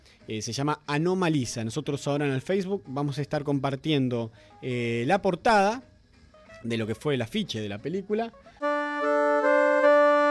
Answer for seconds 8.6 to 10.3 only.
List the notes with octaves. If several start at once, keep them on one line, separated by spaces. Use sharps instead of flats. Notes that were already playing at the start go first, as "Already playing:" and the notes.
D4 D5
D4 A4
D4 C5
D4 D5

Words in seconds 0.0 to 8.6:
Eh, se llama Anomaliza. Nosotros ahora en el Facebook vamos a estar compartiendo eh, la portada de lo que fue el afiche de la película